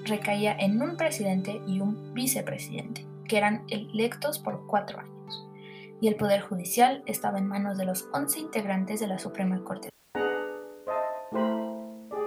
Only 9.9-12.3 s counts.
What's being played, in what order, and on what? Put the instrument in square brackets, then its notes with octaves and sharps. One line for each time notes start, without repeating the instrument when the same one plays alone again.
[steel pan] B3 D4 G#4 F#5 A#5
C5 D#5 E5 A5
A3 E4 G4 A#4 C5 B5
G4 G#4 D5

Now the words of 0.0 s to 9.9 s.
recaía en un presidente y un vicepresidente, que eran electos por cuatro años, y el Poder Judicial estaba en manos de los 11 integrantes de la Suprema Corte